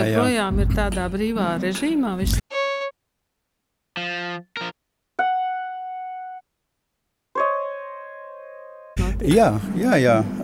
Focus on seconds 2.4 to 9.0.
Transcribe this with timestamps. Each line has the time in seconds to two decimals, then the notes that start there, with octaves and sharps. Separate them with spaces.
2.51 C#5
3.97 F3
4.57 F3 A#4
5.19 F#5
7.35 C5 C#5 D#5